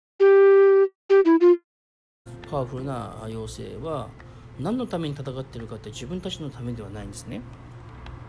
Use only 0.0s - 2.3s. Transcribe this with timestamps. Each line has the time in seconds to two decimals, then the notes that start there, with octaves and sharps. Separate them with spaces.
0.20 G4
1.10 G4
1.25 E4
1.41 F4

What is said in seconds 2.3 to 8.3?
パワフルな妖精は何のために戦ってるかって自分たちのためではないんですね。